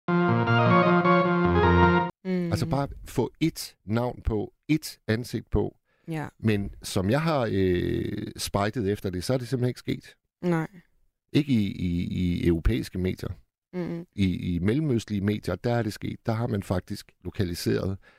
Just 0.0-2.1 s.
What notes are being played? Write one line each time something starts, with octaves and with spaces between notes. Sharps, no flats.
F3
A#2
A#2 F5
D#5
F3 C#5
D#5
F3
F3 C#5
F3
F2
G#4
F2 A#4
F3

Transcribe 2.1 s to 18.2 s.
Mm. Altså bare få et navn på, et ansigt på. Ja. Men som jeg har øh, spejtet efter det, så er det simpelthen ikke sket. Nej. Ikke i, i, i europæiske medier. Mm. I, I mellemøstlige medier, der er det sket. Der har man faktisk lokaliseret,